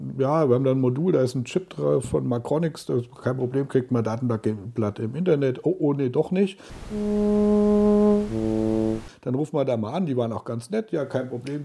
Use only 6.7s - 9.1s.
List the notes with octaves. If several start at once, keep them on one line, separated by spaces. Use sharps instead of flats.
G#3
A2